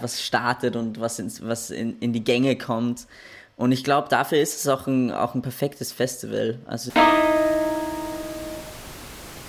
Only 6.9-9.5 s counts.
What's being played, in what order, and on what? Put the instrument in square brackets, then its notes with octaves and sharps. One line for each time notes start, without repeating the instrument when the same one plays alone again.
[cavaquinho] D#4 E4 D#5 D6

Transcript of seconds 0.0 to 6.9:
was startet und was, ins, was in, in die Gänge kommt. Und ich glaube, dafür ist es auch ein, auch ein perfektes Festival. Also